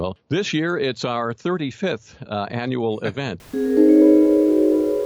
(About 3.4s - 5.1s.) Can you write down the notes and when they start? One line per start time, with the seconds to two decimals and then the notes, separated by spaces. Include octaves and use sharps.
3.53 C4 G#4
3.65 A#4
3.77 D#4 C5
3.89 C#5
4.01 B4
4.25 D#4
4.48 F#4
4.72 B4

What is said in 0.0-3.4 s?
Well, this year it's our 35th uh, annual event.